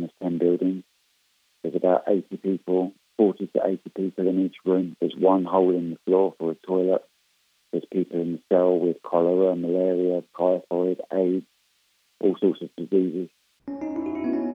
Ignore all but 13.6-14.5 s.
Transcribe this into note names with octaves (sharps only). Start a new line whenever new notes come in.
C#4
D#4
E4
F#4
E4
B3
C#4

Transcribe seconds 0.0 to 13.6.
There's 10 buildings. There's about 80 people, 40 to 80 people in each room. There's one hole in the floor for a toilet. There's people in the cell with cholera, malaria, typhoid, AIDS, all sorts of diseases.